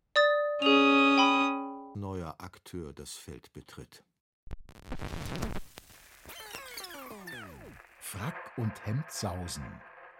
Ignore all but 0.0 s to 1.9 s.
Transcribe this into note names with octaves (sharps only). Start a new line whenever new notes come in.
D5 D#6 A6
C#4 G#4 D#6 F7
G5 B5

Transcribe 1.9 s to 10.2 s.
neuer Akteur das Feld betritt. Frack und Hemd sausen